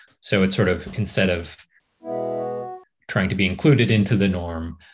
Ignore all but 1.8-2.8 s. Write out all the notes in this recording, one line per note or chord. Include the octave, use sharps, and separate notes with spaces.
B2 G#3 B3 E4
F#4